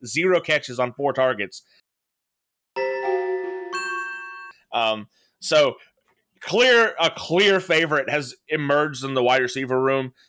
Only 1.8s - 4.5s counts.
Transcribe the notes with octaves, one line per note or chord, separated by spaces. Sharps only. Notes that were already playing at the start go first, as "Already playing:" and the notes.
G4 C5 A#5 A6 B6
F#4 F5 G5
F4
C#6 G6 E7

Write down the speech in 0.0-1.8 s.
Zero catches on four targets.